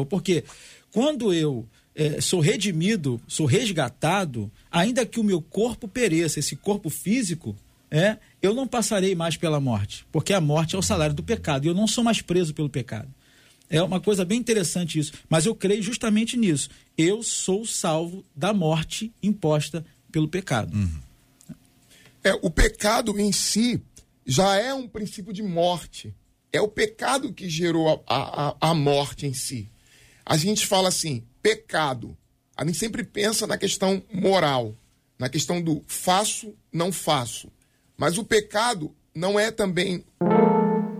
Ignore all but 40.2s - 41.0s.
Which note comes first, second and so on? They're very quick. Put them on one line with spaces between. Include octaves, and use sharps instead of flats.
F3 G#3 A4 A#3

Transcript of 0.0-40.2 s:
Porque quando eu é, sou redimido, sou resgatado, ainda que o meu corpo pereça, esse corpo físico, é, eu não passarei mais pela morte, porque a morte é o salário do pecado, e eu não sou mais preso pelo pecado. É uma coisa bem interessante isso. Mas eu creio justamente nisso. Eu sou salvo da morte imposta pelo pecado. Uhum. É, o pecado em si já é um princípio de morte. É o pecado que gerou a, a, a morte em si. A gente fala assim, pecado. A gente sempre pensa na questão moral, na questão do faço, não faço. Mas o pecado não é também,